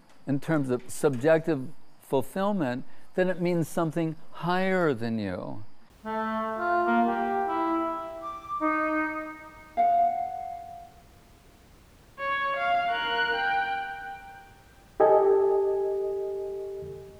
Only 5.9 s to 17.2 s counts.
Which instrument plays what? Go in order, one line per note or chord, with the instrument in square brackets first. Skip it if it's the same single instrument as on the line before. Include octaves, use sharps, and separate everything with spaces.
[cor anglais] A3
F4
A#3
G4
E4
[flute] D6
D#4
[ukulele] F5 F#5
[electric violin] C#5
F5
A#4 F#6
G5
[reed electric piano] G4 A4 D#5 G#5